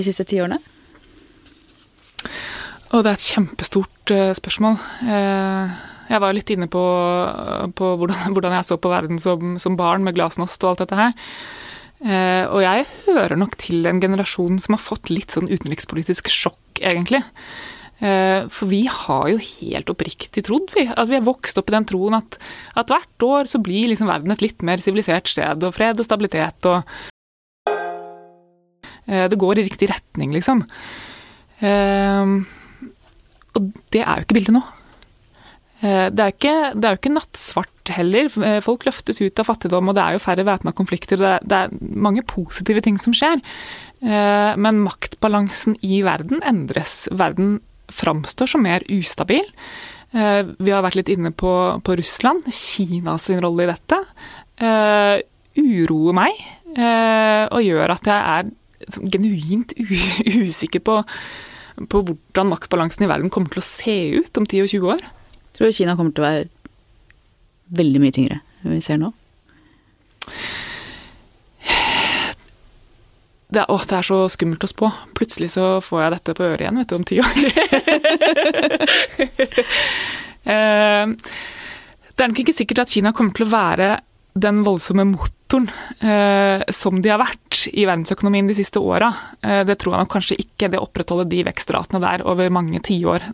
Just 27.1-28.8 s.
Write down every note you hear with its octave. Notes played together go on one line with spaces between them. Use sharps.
F3 G#4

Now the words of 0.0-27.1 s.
de siste ti årene? Og det er et kjempestort uh, spørsmål. Uh, jeg var litt inne på, på hvordan, hvordan, jeg så på verden som, som, barn med glasnost og alt dette her. Uh, og jeg hører nok til en generasjon som har fått litt sånn utenrikspolitisk sjokk, egentlig. For vi har jo helt oppriktig trodd, vi. Altså, vi har vokst opp i den troen at, at hvert år så blir liksom verden et litt mer sivilisert sted, og fred og stabilitet, og